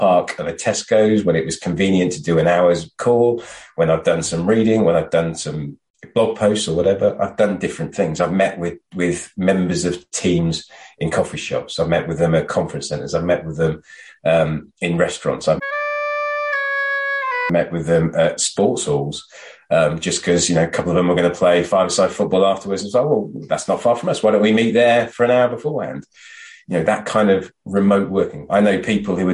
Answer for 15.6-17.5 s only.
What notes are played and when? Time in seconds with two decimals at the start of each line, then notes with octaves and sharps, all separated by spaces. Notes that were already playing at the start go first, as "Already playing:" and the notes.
15.62 C#5
15.72 D5
16.52 C#5
17.23 C5
17.31 B4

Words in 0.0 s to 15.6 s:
park of a Tesco's when it was convenient to do an hour's call, when I've done some reading, when I've done some blog posts or whatever, I've done different things. I've met with, with members of teams in coffee shops. I've met with them at conference centers. I've met with them um, in restaurants. I've